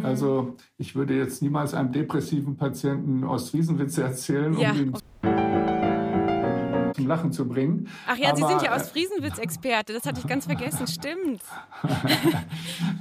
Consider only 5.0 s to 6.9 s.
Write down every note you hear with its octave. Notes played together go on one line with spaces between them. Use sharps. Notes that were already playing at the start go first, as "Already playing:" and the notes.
A2 E3 G3 F#5
G5
A2 E3 G3 F#5
F#5
A2 E3 G3 F5
A2 E3 G3 F#5
F5
B2 F#3 A#3 C#4
B2 F#3 A#3 C#4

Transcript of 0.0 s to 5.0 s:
Also ich würde jetzt niemals einem depressiven Patienten Ostfriesenwitze erzählen, um ja, ihn okay.